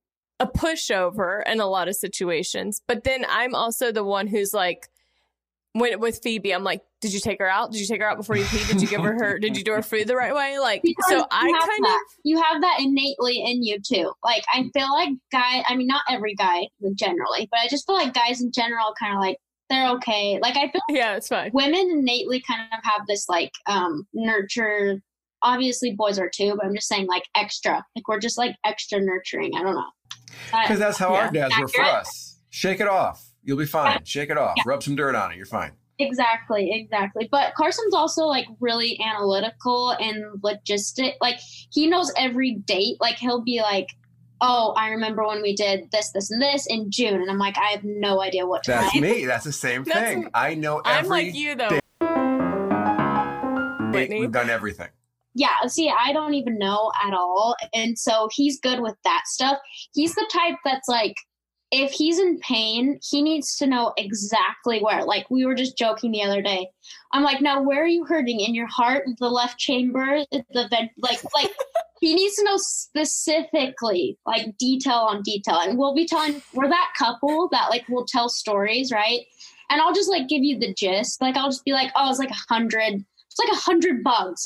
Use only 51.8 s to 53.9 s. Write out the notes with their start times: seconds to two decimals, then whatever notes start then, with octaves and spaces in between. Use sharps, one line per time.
52.01 E4
52.16 C4
52.39 F2
52.53 G3
52.71 G#2
52.86 G#5
52.99 C#2
53.16 G#5
53.43 C4
53.56 F6
53.79 A2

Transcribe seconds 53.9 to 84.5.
Witney. We've done everything. Yeah, see, I don't even know at all, and so he's good with that stuff. He's the type that's like, if he's in pain, he needs to know exactly where. Like we were just joking the other day. I'm like, now where are you hurting? In your heart, the left chamber, the vent, like, like he needs to know specifically, like detail on detail. And we'll be telling, we're that couple that like will tell stories, right? And I'll just like give you the gist. Like I'll just be like, oh, it's like a hundred, it's like a hundred bugs